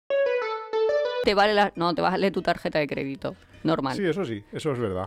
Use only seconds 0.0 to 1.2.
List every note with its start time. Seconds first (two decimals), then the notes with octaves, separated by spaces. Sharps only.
0.10 C#5
0.26 B4
0.42 A4
0.73 A4
0.89 D5
1.05 B4